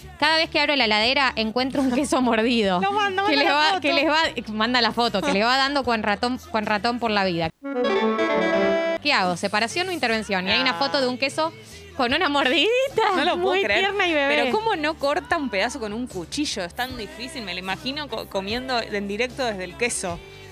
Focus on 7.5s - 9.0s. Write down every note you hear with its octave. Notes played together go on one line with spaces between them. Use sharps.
C#4
B3
A3 C#5
G4
A4
A3
A3 E4
D4
F#3 E4
G3 E4